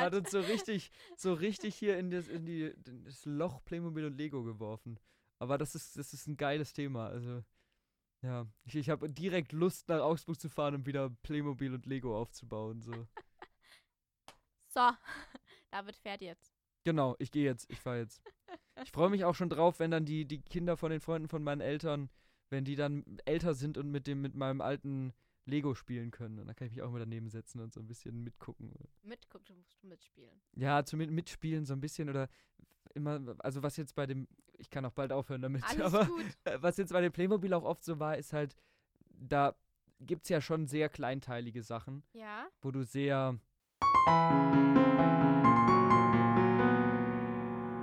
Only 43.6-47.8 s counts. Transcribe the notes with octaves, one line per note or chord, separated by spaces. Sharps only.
C#6
C6
E3 B5
C#3
C#3
C4
E3
C#3
A#2 C6
C6
F#3 C#6
A#2 C6
A#2
F#3
B3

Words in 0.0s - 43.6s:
Hat uns so richtig, so richtig hier in das, in die, in das Loch Playmobil und Lego geworfen. Aber das ist, das ist ein geiles Thema. Also, ja. Ich, ich habe direkt Lust, nach Augsburg zu fahren und wieder Playmobil und Lego aufzubauen. So. So, David fährt jetzt. Genau, ich gehe jetzt, ich fahre jetzt. Ich freue mich auch schon drauf, wenn dann die, die Kinder von den Freunden von meinen Eltern, wenn die dann älter sind und mit dem, mit meinem alten Lego spielen können. Und dann kann ich mich auch mal daneben setzen und so ein bisschen mitgucken. Mitguck, du musst du mitspielen. Ja, zumindest mitspielen so ein bisschen oder immer, also was jetzt bei dem, ich kann auch bald aufhören damit, Alles aber gut. was jetzt bei dem Playmobil auch oft so war, ist halt, da gibt es ja schon sehr kleinteilige Sachen, Ja, wo du sehr